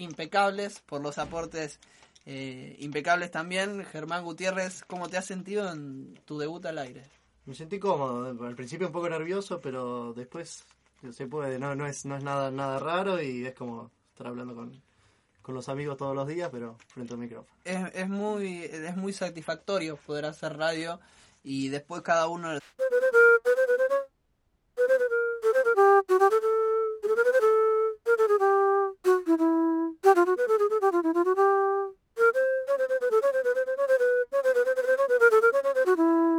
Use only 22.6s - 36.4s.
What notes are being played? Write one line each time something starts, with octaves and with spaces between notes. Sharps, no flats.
C5
B4
C5
A#4
B4
C5
B4
C5
C#5
B4
C5
B4
A#4
A4
C5
A#4
G4
F#4
G4
A4
A4
G#4
A4
A#4
B4
C5
A4
A#4
A4
G#4
G4
F#4
E4
E4
G4
F4
F#4
B4
A4
G#4
A4
G4
F4
E4
F4
F#4
G4
A#4
C5
C#5
C5
C5
B4
A4
C#5
C5
B4
C5
C5
C#5
C5
B4
C#5
C5
B4
C5
C5
B4
C5
C#5
B4
A#4
A4
A#4
C#5
C#5
C5
F#4
E4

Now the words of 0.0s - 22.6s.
impecables, por los aportes eh, impecables también. Germán Gutiérrez, ¿cómo te has sentido en tu debut al aire? Me sentí cómodo, al principio un poco nervioso, pero después se puede, no, no es, no es nada, nada raro y es como estar hablando con, con los amigos todos los días, pero frente al micrófono. Es, es muy es muy satisfactorio poder hacer radio y después cada uno